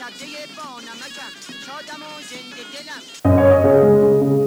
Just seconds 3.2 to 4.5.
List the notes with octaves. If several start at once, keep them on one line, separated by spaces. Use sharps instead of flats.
F#2 D#5
C#5
C#4
D#5
C#3
G#3
C#3
C#3